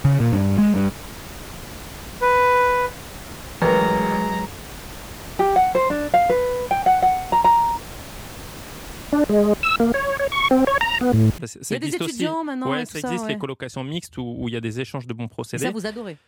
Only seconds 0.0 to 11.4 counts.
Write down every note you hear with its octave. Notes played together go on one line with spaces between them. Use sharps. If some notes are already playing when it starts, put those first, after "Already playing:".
C#3
A#2
G2
G#3
G2
B4
A1 F#3 G#3 A#4 B4 A#5
G4
F#5
C5
D4
F5
B4
G5
F#5
F#5
A#5
A#5
D4
G#3
E6
A#3
C#5
C#5
C#6
C4
C#5
A#5
B3
A2